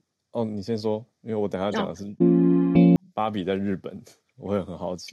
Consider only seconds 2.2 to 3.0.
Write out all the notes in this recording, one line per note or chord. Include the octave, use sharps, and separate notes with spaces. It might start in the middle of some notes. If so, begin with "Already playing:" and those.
Already playing: F3 A#3 C#4 F4
F3 A#3 C#4 F4